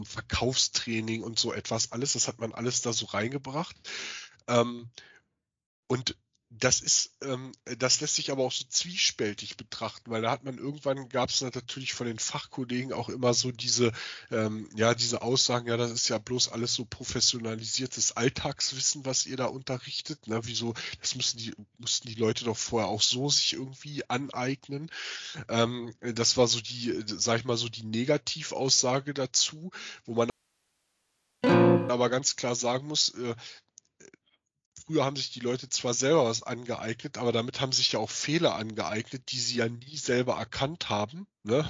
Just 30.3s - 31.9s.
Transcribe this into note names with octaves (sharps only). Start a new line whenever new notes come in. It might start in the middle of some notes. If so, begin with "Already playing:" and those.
A#2 F3 B3 C#4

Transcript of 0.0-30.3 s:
Verkaufstraining und so etwas alles. Das hat man alles da so reingebracht. Ähm, und das ist, ähm, das lässt sich aber auch so zwiespältig betrachten, weil da hat man irgendwann gab es natürlich von den Fachkollegen auch immer so diese, ähm, ja, diese Aussagen, ja, das ist ja bloß alles so professionalisiertes Alltagswissen, was ihr da unterrichtet, ne? Wieso, das müssen die, mussten die Leute doch vorher auch so sich irgendwie aneignen. Ähm, das war so die, sag ich mal, so die Negativaussage dazu, wo man